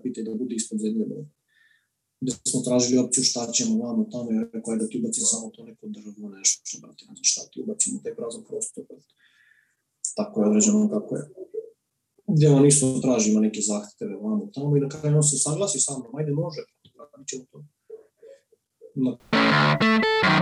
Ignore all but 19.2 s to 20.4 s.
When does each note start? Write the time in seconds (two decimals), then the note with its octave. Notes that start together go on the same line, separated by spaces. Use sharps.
19.33 A3 C#4
19.50 D2
19.82 A3
20.03 A4
20.23 F#2 D#3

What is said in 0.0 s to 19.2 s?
pita da bude ispod zemlje, brate gde smo tražili opciju šta ćemo vamo tamo, ja rekao da ti ubacim samo to neko drvo, nešto, brate, ne znam šta ti ubacim u taj prazan prostor, brate. Tako je određeno kako je. Gde on isto traži, ima neke zahteve vamo tamo i na kraju on se saglasi sa mnom, ajde može, radit ćemo to. Na